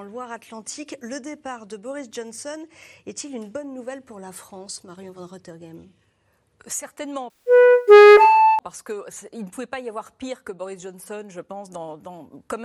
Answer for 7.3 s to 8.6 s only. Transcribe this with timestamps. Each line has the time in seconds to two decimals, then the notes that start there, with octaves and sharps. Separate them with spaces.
7.48 B4
7.89 G#4
8.19 A5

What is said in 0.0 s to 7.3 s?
Loire-Atlantique, le départ de Boris Johnson est-il une bonne nouvelle pour la France, Marion Van Rottergem Certainement,